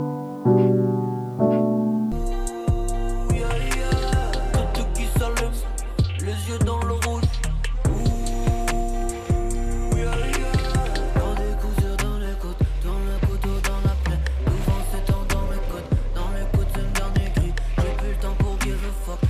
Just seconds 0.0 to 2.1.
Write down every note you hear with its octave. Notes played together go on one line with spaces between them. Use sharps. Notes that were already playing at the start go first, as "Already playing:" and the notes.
Already playing: D3 B3
B2 G3 D4
B2 A3 D4